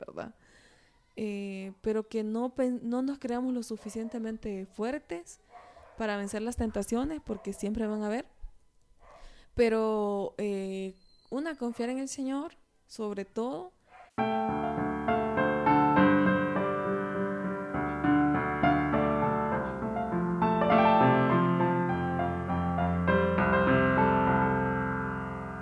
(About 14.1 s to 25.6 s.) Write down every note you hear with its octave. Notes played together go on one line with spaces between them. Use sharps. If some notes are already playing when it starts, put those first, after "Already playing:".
A3 G5
D2
F5
D2
A3 F5
D2 C5
D3 A4
G2 C5
G2 C5
G3 D5
G3
G3
G3
D2
D3
D2
D2 F5
A3 D5
D2 A4
C2 C5
A3
F5
F3
A3 A5
D5
A3 F5
G5
A5
C3
F3 C6
F3 A5
F2 G5
F2 F5
F2 G5
F2 F5
G3 C5
C2
C5
C3
G3 A4
C2
A4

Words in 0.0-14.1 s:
¿verdad? Eh, pero que no, no nos creamos lo suficientemente fuertes para vencer las tentaciones, porque siempre van a haber. Pero eh, una, confiar en el Señor, sobre todo,